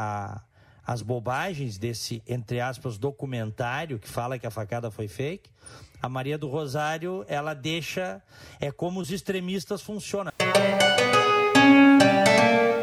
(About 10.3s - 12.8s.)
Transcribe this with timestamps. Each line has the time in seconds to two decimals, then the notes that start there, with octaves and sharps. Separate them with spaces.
10.40 F#3
10.55 G3
10.80 F#5
10.98 B3
11.13 G#4
11.55 C#4
12.00 G3
12.26 A3
12.38 A#3